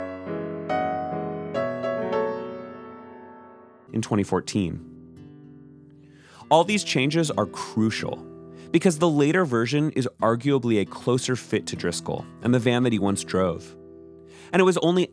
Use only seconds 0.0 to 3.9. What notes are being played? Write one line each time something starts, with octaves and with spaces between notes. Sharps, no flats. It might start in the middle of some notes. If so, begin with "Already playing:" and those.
Already playing: F#2 C#5 E5
E3 G#3
F#2 D#5 F#5
E3 G#3
B2 C#5 E5
C#5 E5
F#3 A3
A4 C#5